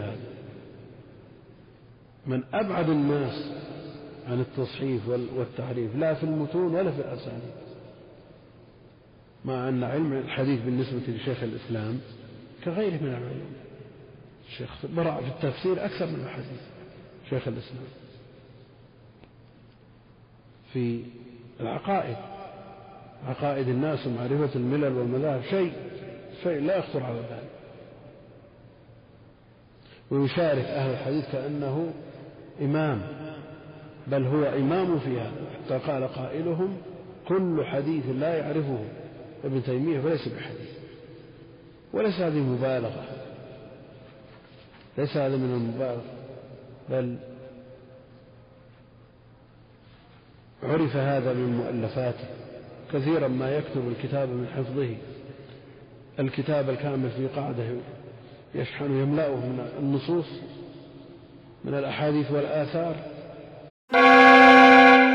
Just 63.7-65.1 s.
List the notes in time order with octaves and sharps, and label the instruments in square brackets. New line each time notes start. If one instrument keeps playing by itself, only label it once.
[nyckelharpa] C4 C#5 [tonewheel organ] B4 F5 G5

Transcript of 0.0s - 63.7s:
هذا. من أبعد الناس عن التصحيف والتحريف لا في المتون ولا في الأسانيد. مع أن علم الحديث بالنسبة لشيخ الإسلام كغيره من العلوم. الشيخ برع في التفسير أكثر من الحديث شيخ الإسلام. في العقائد عقائد الناس ومعرفة الملل والمذاهب شيء شيء لا يخطر على البال. ويشارك أهل الحديث كأنه إمام بل هو إمام في هذا حتى قال قائلهم كل حديث لا يعرفه ابن تيمية فليس بحديث وليس هذه مبالغة ليس هذا من المبالغة بل عرف هذا من مؤلفاته كثيرا ما يكتب الكتاب من حفظه الكتاب الكامل في قاعدة يشحن يملأه من النصوص من الأحاديث والآثار